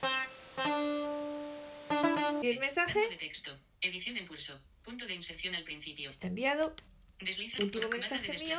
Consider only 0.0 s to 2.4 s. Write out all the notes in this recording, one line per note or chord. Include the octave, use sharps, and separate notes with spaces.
C4
C4
D4
D4
E4
D4